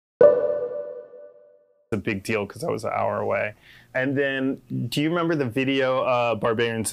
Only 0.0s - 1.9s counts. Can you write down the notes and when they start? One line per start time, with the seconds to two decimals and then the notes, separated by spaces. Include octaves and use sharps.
0.21 B4 D5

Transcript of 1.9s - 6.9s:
a big deal because I was an hour away. And then, do you remember the video uh, Barbarians